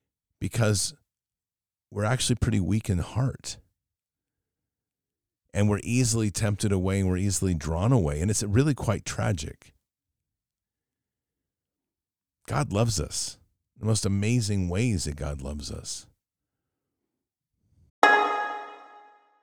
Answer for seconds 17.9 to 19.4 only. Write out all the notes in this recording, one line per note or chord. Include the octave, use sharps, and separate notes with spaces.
G#4